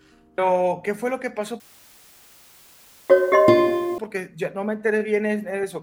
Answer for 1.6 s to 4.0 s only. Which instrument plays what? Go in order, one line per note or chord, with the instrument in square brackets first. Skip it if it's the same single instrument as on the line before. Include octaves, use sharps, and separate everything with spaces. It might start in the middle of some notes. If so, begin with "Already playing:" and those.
[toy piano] F#4 C#5
G4 D#5 C6
[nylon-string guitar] F4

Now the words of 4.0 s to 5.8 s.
Porque ya no me enteré bien en eso.